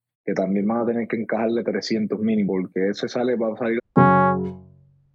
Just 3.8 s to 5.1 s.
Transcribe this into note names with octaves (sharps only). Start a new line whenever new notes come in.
F#2 C#3 F#3 C#4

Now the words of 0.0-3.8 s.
que también van a tener que encajarle 300 mínimo, porque ese sale, va a salir